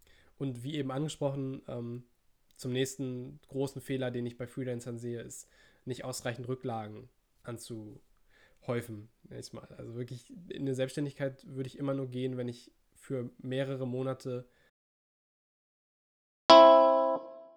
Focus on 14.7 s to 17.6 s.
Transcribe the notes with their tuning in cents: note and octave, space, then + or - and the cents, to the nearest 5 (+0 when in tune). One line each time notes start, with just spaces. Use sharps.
C4 +25 E4 +0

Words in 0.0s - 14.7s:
Und wie eben angesprochen, ähm, zum nächsten großen Fehler, den ich bei Freelancern sehe, ist nicht ausreichend Rücklagen anzuhäufen. Mal. Also wirklich in eine Selbstständigkeit würde ich immer nur gehen, wenn ich für mehrere Monate